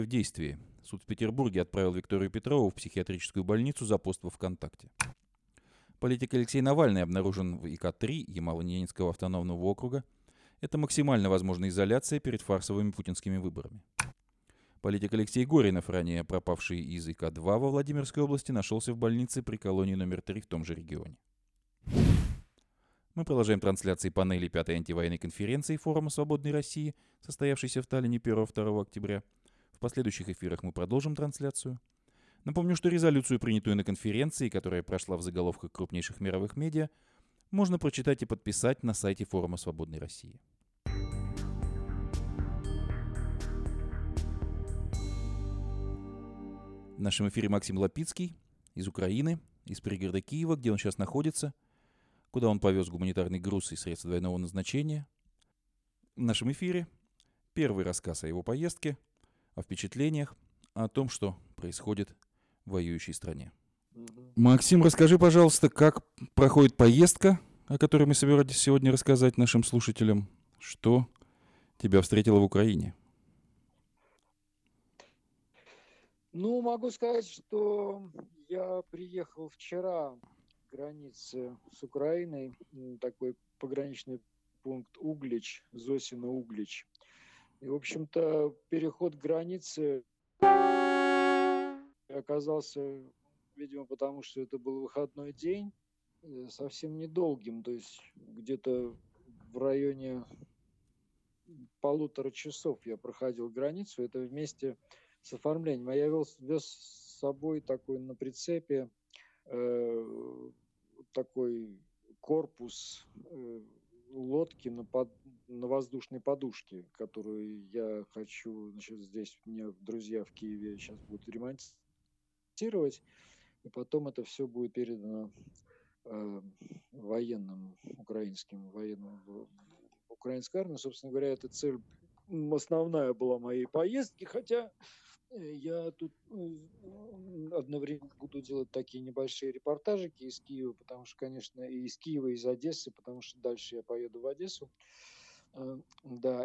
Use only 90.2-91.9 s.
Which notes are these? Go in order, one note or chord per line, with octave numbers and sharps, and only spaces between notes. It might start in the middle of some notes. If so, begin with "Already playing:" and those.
C#4 F#4 G4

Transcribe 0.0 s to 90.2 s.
в действии. Суд в Петербурге отправил Викторию Петрову в психиатрическую больницу за пост во ВКонтакте. Политик Алексей Навальный обнаружен в ИК-3 Ямало-Ненецкого автономного округа– это максимально возможная изоляция перед фарсовыми путинскими выборами. Политик Алексей Горинов, ранее пропавший из ИК-2 во Владимирской области, нашелся в больнице при колонии номер 3 в том же регионе. Мы продолжаем трансляции панели 5-й антивоенной конференции Форума Свободной России, состоявшейся в Таллине 1-2 октября. В последующих эфирах мы продолжим трансляцию. Напомню, что резолюцию, принятую на конференции, которая прошла в заголовках крупнейших мировых медиа, можно прочитать и подписать на сайте Форума Свободной России. В нашем эфире Максим Лапицкий из Украины, из пригорода Киева, где он сейчас находится, куда он повез гуманитарный груз и средства двойного назначения. В нашем эфире первый рассказ о его поездке, о впечатлениях, о том, что происходит в воюющей стране. Максим, расскажи, пожалуйста, как проходит поездка, о которой мы собирались сегодня рассказать нашим слушателям, что тебя встретило в Украине? Ну, могу сказать, что я приехал вчера границе с Украиной, такой пограничный пункт Углич, Зосина Углич. И, в общем-то, переход границы